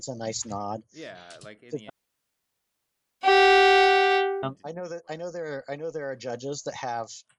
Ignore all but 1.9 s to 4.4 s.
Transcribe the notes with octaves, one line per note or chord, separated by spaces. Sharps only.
G4 F#5